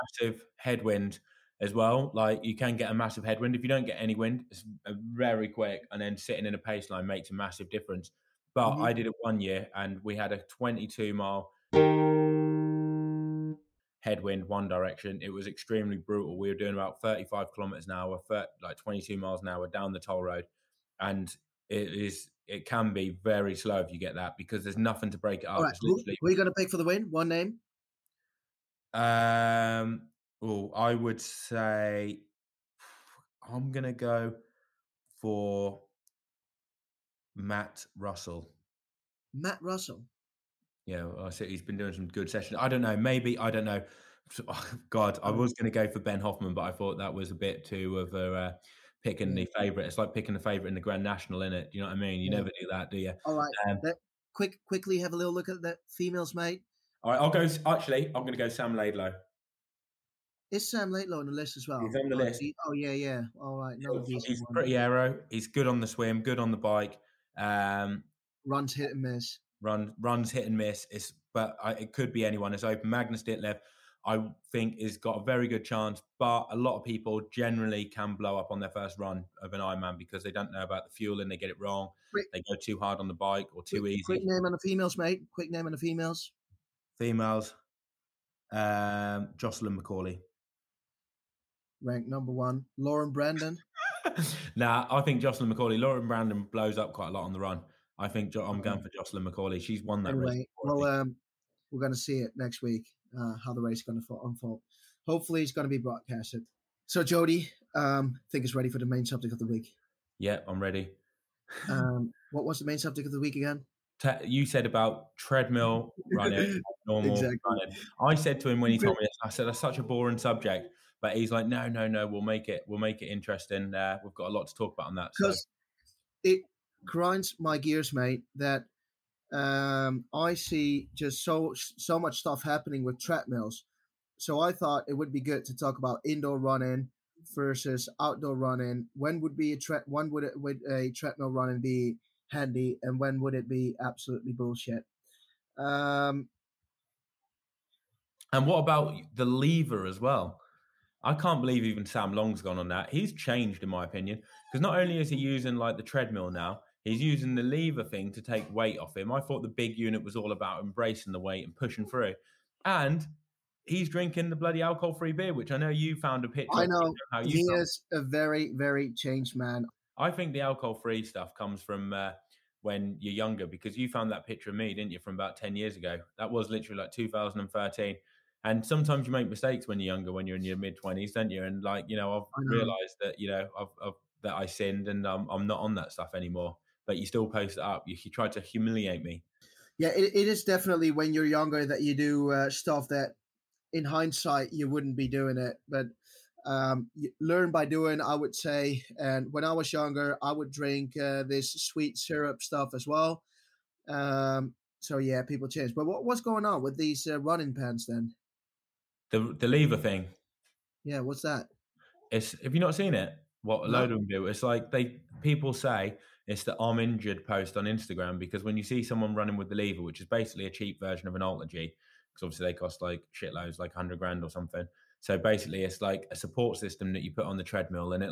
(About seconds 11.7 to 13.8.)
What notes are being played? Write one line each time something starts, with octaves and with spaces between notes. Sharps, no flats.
D#3 G4 A#4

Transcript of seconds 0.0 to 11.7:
massive headwind as well. Like you can get a massive headwind. If you don't get any wind, it's very quick. And then sitting in a pace line makes a massive difference. But mm-hmm. I did it one year and we had a 22 mile